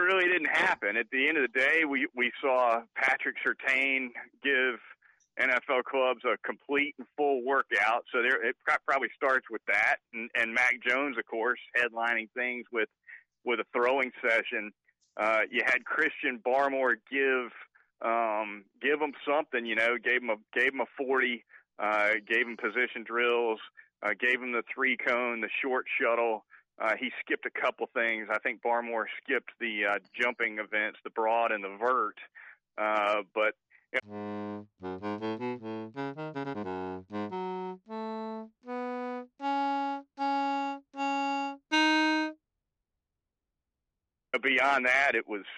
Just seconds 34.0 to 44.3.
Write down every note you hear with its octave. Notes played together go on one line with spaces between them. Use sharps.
G#2
F#2
G#2
A2
B2
A2
C#3
D#3
C#3
C#3
G#2
F#2
G#2
F#3
A3
B3
C#4
C#4
C#4
D#4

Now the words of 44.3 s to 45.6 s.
know, beyond that, it was